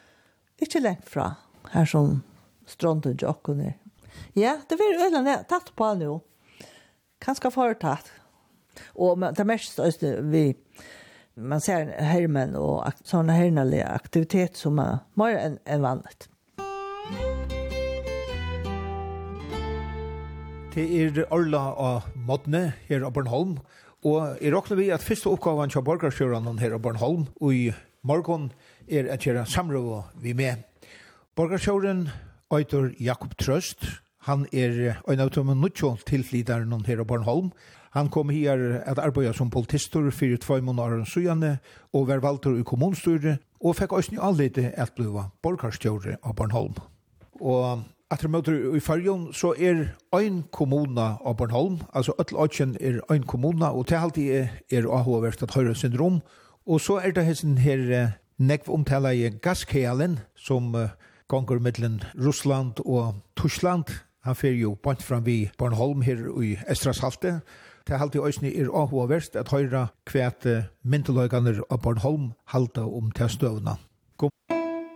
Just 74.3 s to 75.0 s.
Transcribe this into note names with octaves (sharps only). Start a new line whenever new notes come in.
E4